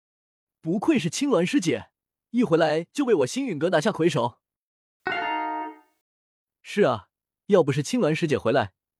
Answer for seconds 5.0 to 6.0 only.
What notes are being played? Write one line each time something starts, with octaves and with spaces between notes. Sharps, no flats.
D#4 F#4 A4 F5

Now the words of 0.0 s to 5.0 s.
不愧是青鸾师姐，一回来就为我星陨阁拿下魁首。